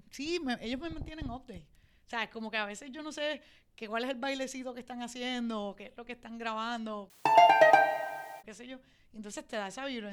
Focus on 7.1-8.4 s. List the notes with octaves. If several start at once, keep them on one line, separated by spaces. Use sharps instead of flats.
A5
F5
G5
D#5
G5